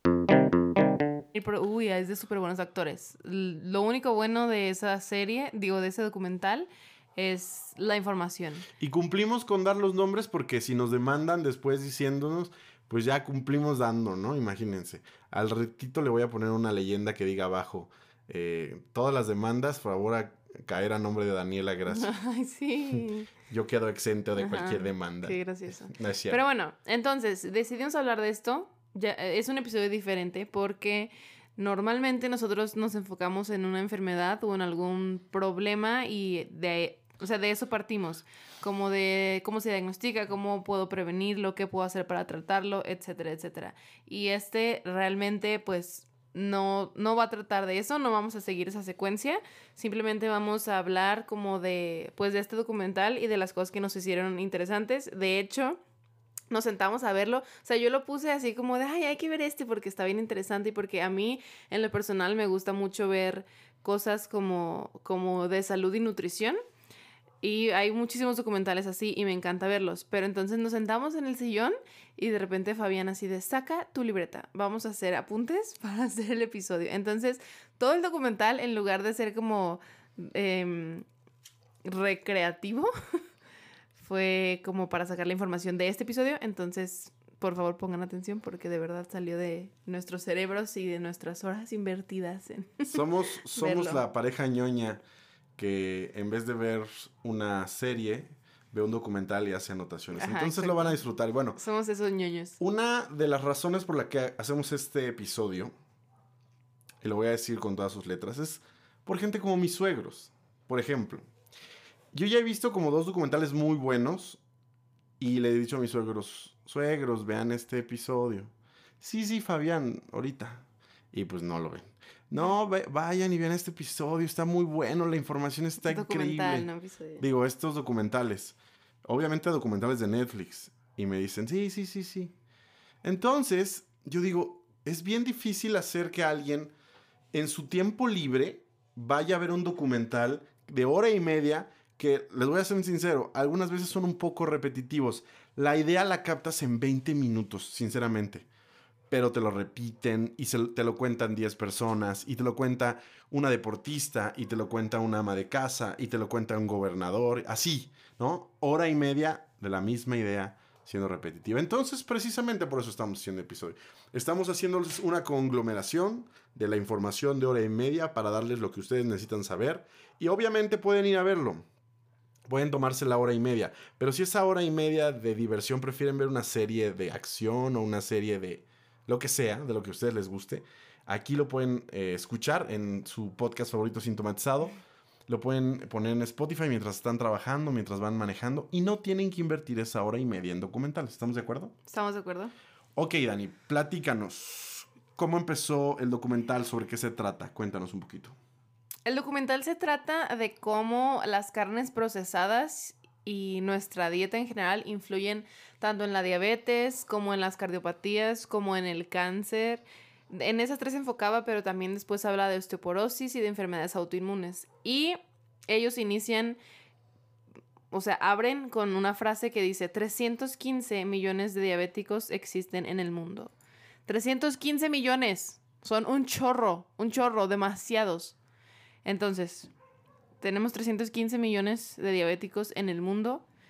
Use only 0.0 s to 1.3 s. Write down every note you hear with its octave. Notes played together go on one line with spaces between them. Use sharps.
F2
C3 D#3 G3
F2
C3 D#3 G3
D3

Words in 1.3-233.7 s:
ir por, uy, es de súper buenos actores. Lo único bueno de esa serie, digo, de ese documental, es la información. Y cumplimos con dar los nombres porque si nos demandan después diciéndonos, pues ya cumplimos dando, ¿no? Imagínense. Al retito le voy a poner una leyenda que diga abajo, eh, todas las demandas, por favor, a caer a nombre de Daniela Gracia. Ay, sí. Yo quedo exento de Ajá, cualquier demanda. Qué gracioso. Cierto. Pero bueno, entonces decidimos hablar de esto. Ya, eh, es un episodio diferente porque normalmente nosotros nos enfocamos en una enfermedad o en algún problema y de, o sea, de eso partimos, como de cómo se diagnostica, cómo puedo prevenirlo, qué puedo hacer para tratarlo, etcétera, etcétera. Y este realmente, pues, no, no va a tratar de eso, no vamos a seguir esa secuencia, simplemente vamos a hablar como de, pues, de este documental y de las cosas que nos hicieron interesantes. De hecho, nos sentamos a verlo. O sea, yo lo puse así como de, ay, hay que ver este porque está bien interesante y porque a mí, en lo personal, me gusta mucho ver cosas como, como de salud y nutrición. Y hay muchísimos documentales así y me encanta verlos. Pero entonces nos sentamos en el sillón y de repente Fabián así de, saca tu libreta, vamos a hacer apuntes para hacer el episodio. Entonces, todo el documental, en lugar de ser como em, recreativo, fue como para sacar la información de este episodio. Entonces, por favor, pongan atención porque de verdad salió de nuestros cerebros y de nuestras horas invertidas en... Somos, somos Verlo. la pareja ñoña que en vez de ver una serie, ve un documental y hace anotaciones. Ajá, Entonces lo van a disfrutar. Bueno, Somos esos ñoños. una de las razones por la que hacemos este episodio, y lo voy a decir con todas sus letras, es por gente como mis suegros. Por ejemplo, yo ya he visto como dos documentales muy buenos y le he dicho a mis suegros, suegros, vean este episodio. Sí, sí, Fabián, ahorita. Y pues no lo ven. No, vayan y vean este episodio, está muy bueno, la información está documental, increíble. no episodio. Digo, estos documentales. Obviamente documentales de Netflix. Y me dicen, sí, sí, sí, sí. Entonces, yo digo, es bien difícil hacer que alguien en su tiempo libre vaya a ver un documental de hora y media que, les voy a ser sincero, algunas veces son un poco repetitivos. La idea la captas en 20 minutos, sinceramente pero te lo repiten y se, te lo cuentan 10 personas y te lo cuenta una deportista y te lo cuenta una ama de casa y te lo cuenta un gobernador, así, ¿no? Hora y media de la misma idea siendo repetitiva. Entonces, precisamente por eso estamos haciendo episodio. Estamos haciéndoles una conglomeración de la información de hora y media para darles lo que ustedes necesitan saber y obviamente pueden ir a verlo. Pueden tomarse la hora y media. Pero si esa hora y media de diversión prefieren ver una serie de acción o una serie de lo que sea, de lo que a ustedes les guste, aquí lo pueden eh, escuchar en su podcast favorito sintomatizado. Lo pueden poner en Spotify mientras están trabajando, mientras van manejando. Y no tienen que invertir esa hora y media en documentales. ¿Estamos de acuerdo? ¿Estamos de acuerdo? Ok, Dani, platícanos. ¿Cómo empezó el documental? ¿Sobre qué se trata? Cuéntanos un poquito. El documental se trata de cómo las carnes procesadas y nuestra dieta en general influyen tanto en la diabetes como en las cardiopatías, como en el cáncer. En esas tres se enfocaba, pero también después habla de osteoporosis y de enfermedades autoinmunes. Y ellos inician, o sea, abren con una frase que dice 315 millones de diabéticos existen en el mundo. 315 millones. Son un chorro, un chorro, demasiados. Entonces, tenemos 315 millones de diabéticos en el mundo